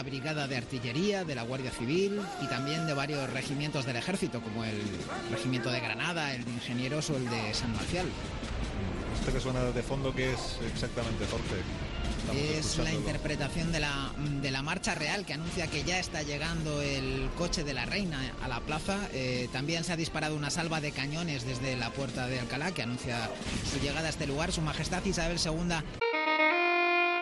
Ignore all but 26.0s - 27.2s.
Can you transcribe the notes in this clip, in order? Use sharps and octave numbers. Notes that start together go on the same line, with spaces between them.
A#4
D#4
D#4
D#4
F4